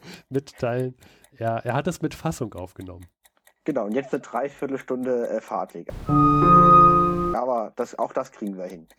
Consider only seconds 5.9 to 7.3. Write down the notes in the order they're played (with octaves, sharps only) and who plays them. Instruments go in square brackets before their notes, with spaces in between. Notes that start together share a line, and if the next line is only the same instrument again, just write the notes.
[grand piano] D3 [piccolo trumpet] D#6
[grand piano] F3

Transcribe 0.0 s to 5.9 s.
mitteilen. Er, er hat es mit Fassung aufgenommen. Genau, und jetzt eine Dreiviertelstunde äh, Fahrtweg.